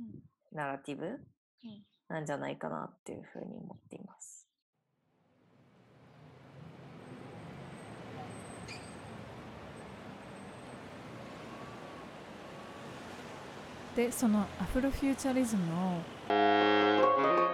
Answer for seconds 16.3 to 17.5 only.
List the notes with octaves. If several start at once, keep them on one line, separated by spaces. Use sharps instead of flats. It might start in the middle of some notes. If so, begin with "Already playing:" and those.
Already playing: G#2 D#5 F5
C#5
C5
C5
C#5
C#3
D#5
F3
C#5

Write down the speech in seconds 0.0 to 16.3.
ナラティブなんじゃないかなっていうふうに思っています。でそのアフロフューチャリズムを